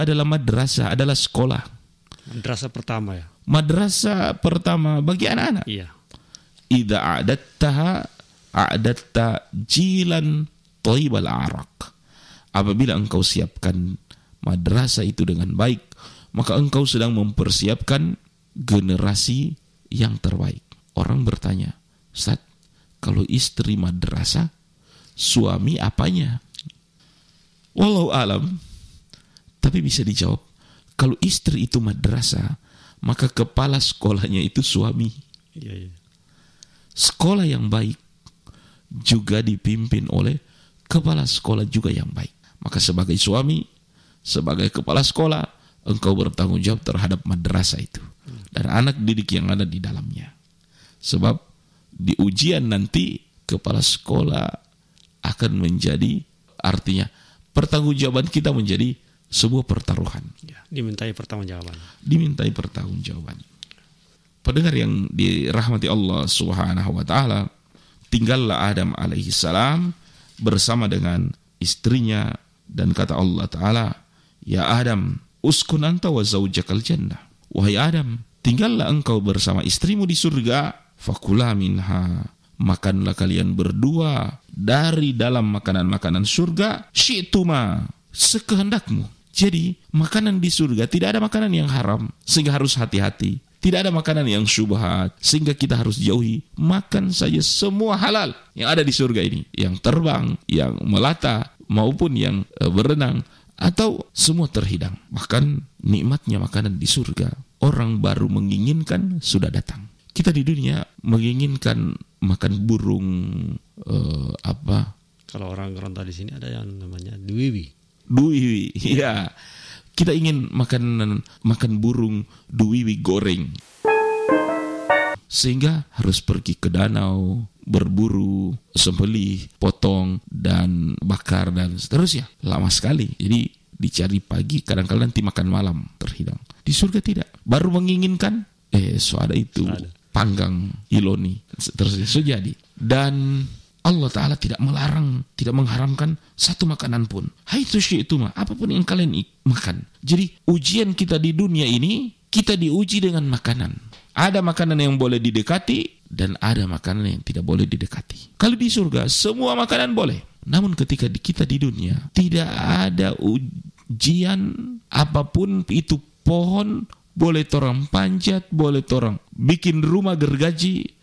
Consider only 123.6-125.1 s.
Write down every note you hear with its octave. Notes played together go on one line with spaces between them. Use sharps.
A4 G#5
D#4 C5
E5
D5 F#5 A#5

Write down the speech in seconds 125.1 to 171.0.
sehingga harus pergi ke danau berburu sembelih potong dan bakar dan seterusnya lama sekali jadi dicari pagi kadang-kadang nanti makan malam terhidang di surga tidak baru menginginkan eh so ada itu Ada. Panggang iloni so jadi dan Allah Ta'ala tidak melarang, tidak mengharamkan satu makanan pun. Hai itu mah, apa pun yang kalian makan. Jadi ujian kita di dunia ini, kita diuji dengan makanan. Ada makanan yang boleh didekati, dan ada makanan yang tidak boleh didekati. Kalau di surga, semua makanan boleh. Namun ketika kita di dunia, tidak ada ujian apa pun itu pohon, boleh torang panjat, boleh torang bikin rumah gergaji,